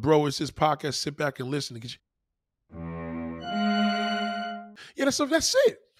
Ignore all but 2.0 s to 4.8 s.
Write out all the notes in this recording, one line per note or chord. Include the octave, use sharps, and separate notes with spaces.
E2
G#3 F5 F#6